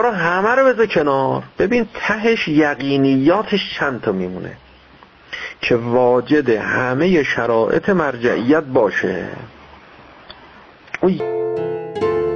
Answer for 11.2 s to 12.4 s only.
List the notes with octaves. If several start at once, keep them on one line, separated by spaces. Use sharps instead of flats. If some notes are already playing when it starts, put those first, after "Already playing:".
Already playing: C3 F4 A4
E3
G#4
D2 F4 A4